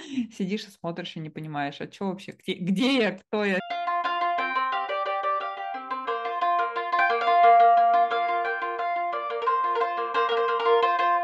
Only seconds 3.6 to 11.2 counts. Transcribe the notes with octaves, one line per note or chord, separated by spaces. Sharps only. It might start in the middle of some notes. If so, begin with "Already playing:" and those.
Already playing: F5
F4
F4
F4 F5
F4
C4 G5
C4
G4 F5
G4 D5
G4 D5
G4 D5
G4 F5
G4
C4
C4
A#3 C5
F4
F4
A#3
F4
F4
G5
A#3
F5
F4
A#3
A#3
A#3
F4
A#3 F5
F4
A#3 G5
F4
F4 F5
F4
A#3 D5
A#3
A#4
A#3 C5
F4
A#4
F4 C5
A#3
A#3 C5
A#3 A#4
C5
A#3
A#4
F4
F4 C5
F4 C5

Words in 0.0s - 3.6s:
сидишь и смотришь и не понимаешь, а что вообще, где, где я, кто я?